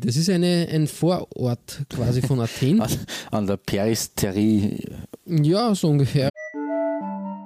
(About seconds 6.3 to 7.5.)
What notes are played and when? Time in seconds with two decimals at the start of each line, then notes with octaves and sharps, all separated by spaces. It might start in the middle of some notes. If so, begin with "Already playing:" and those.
6.36 D#5 B6
6.54 D4 A4
6.68 E5
7.01 G3 A5
7.23 A#5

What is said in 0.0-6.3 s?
Das ist eine, ein Vorort quasi von Athen. An der Peristerie, Ja, so ungefähr.